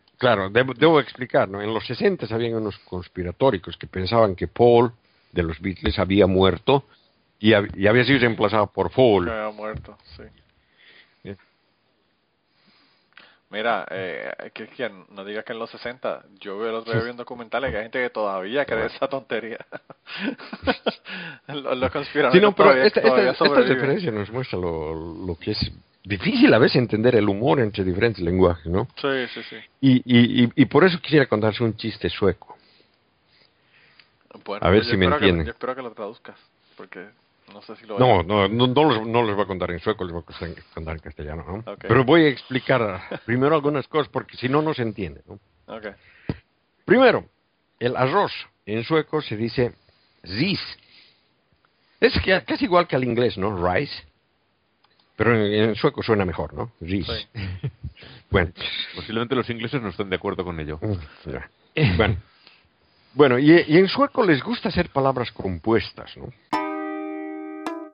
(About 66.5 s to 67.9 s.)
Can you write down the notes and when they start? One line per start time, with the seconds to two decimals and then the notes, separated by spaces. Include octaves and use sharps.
66.53 D#4 G4 A5 B5
67.66 E4